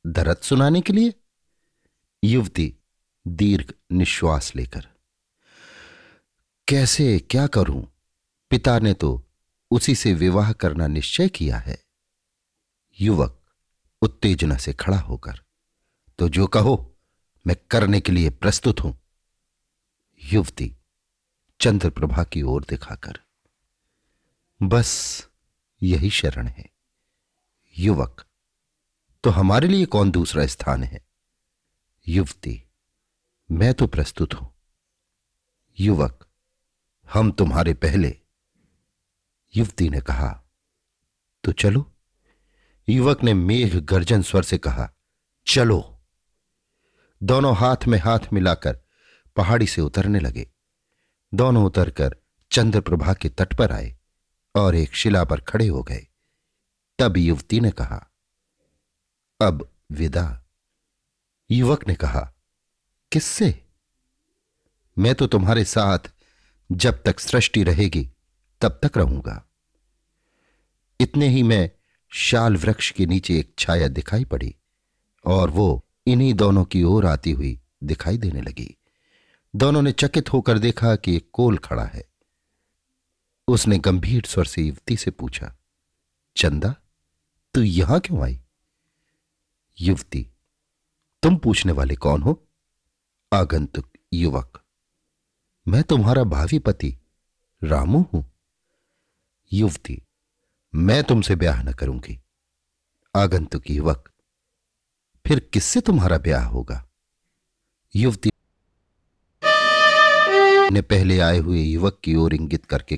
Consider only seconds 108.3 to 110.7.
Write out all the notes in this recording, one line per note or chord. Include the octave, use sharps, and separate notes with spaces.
D5 D#5
G4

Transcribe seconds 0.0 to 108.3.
दर्द सुनाने के लिए। युवती, दीर्घ निश्वास लेकर, कैसे, क्या करूँ? पिता ने तो उसी से विवाह करना निश्चय किया है। युवक उत्तेजना से खड़ा होकर तो जो कहो, मैं करने के लिए प्रस्तुत हूँ। युवती चंद्रप्रभा की ओर दिखाकर, बस यही शरण है। युवक तो हमारे लिए कौन दूसरा स्थान है? युवती, मैं तो प्रस्तुत हूँ। युवक, हम तुम्हारे पहले। युवती ने कहा तो चलो युवक ने मेघ गर्जन स्वर से कहा, चलो. दोनों हाथ में हाथ मिलाकर पहाड़ी से उतरने लगे। दोनों उतरकर चंद्रप्रभा के तट पर आए और एक शिला पर खड़े हो गए। तब युवती ने कहा, अब विदा। युवक ने कहा, किससे? मैं तो तुम्हारे साथ जब तक सृष्टि रहेगी तब तक रहूँगा। इतने ही में शाल वृक्ष के नीचे एक छाया दिखाई पड़ी और वो इन्हीं दोनों की ओर आती हुई दिखाई देने लगी। दोनों ने चकित होकर देखा कि एक कोल खड़ा है। उसने गंभीर स्वर से युवती से पूछा, चंदा, तू यहाँ क्यों आई? युवती, तुम पूछने वाले कौन हो? आगंतुक युवक। मैं तुम्हारा भावी पति, रामू हूँ। युवती मैं तुमसे ब्याह न करूँगी। आगंतुक युवक, फिर किससे तुम्हारा ब्याह होगा? युवती